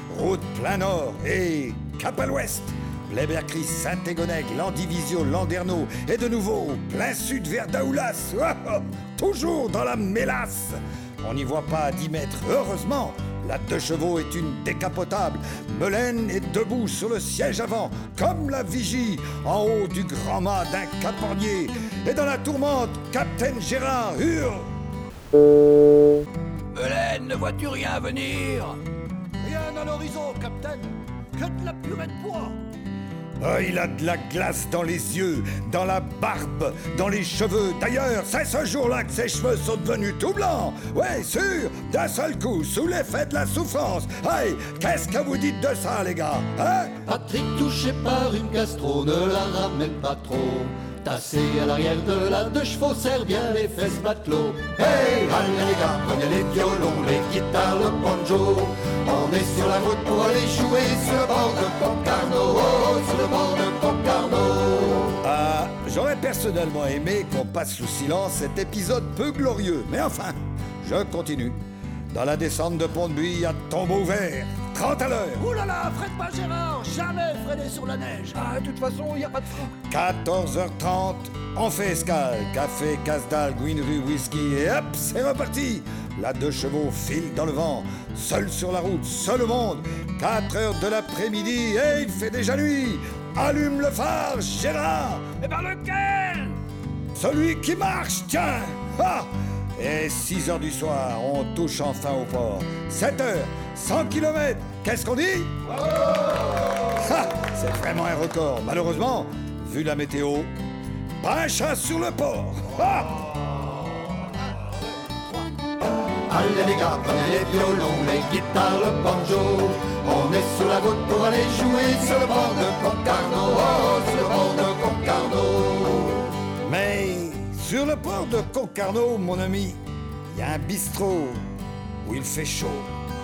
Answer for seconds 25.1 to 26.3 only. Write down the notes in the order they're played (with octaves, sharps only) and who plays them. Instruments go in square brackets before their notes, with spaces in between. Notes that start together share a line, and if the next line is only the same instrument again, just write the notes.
[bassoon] D3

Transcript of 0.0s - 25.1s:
route plein nord et cap à l'ouest. Blébercry, Saint-Égonègue, Landivisio, Landerneau et de nouveau plein sud vers Daoulas. Oh, oh, toujours dans la mélasse. On n'y voit pas à 10 mètres. Heureusement, la deux chevaux est une décapotable. Melaine est debout sur le siège avant, comme la vigie, en haut du grand mât d'un capornier. Et dans la tourmente, Capitaine Gérard hurle.